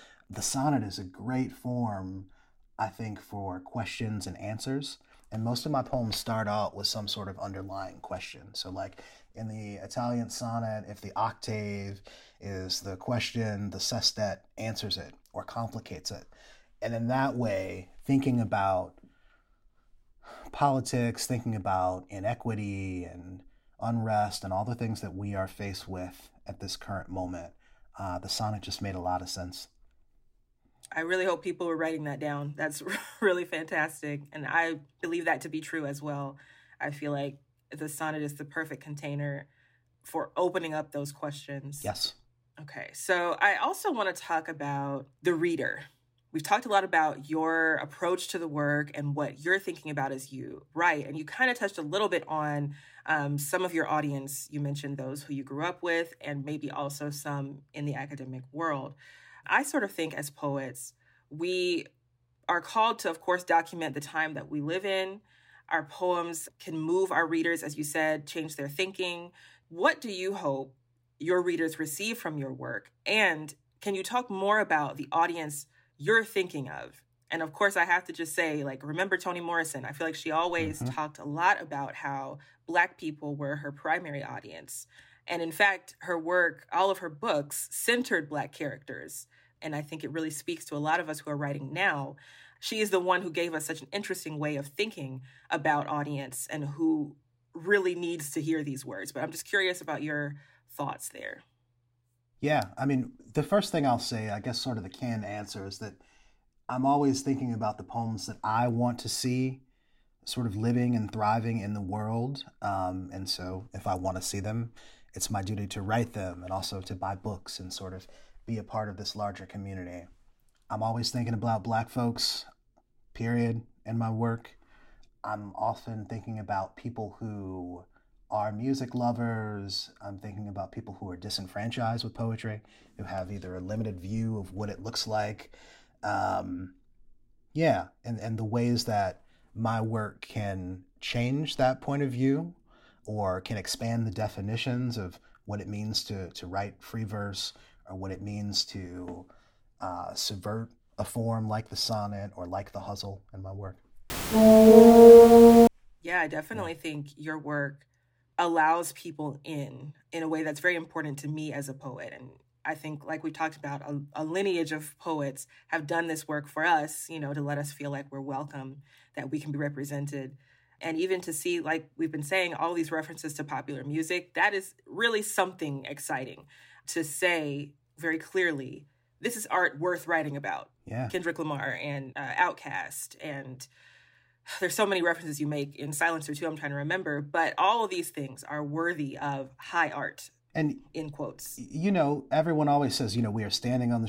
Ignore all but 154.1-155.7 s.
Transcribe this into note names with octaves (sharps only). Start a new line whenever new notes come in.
A3
A#3